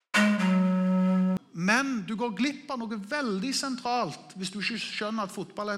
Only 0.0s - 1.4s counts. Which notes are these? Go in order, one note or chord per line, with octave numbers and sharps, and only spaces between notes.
G#3
F#3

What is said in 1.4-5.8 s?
men du går glipp av noe veldig sentralt hvis du ikke skjønner at fotball er